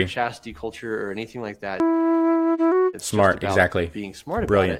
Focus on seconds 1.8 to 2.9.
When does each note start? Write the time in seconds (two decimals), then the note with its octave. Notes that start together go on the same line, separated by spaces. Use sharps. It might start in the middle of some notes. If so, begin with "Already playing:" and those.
Already playing: E4
2.58 E4
2.72 F#4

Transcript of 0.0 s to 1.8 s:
or chastity culture, or anything like that.